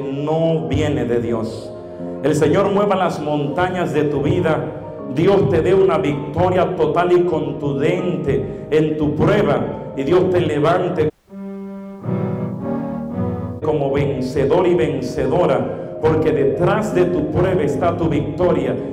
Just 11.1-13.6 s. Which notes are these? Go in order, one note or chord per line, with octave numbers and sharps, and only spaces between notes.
G3
G#2 B2 D#3 E3 F#3 G3
D#2 G3 A#3 C#4
F#2 A2 E3 F#3 B3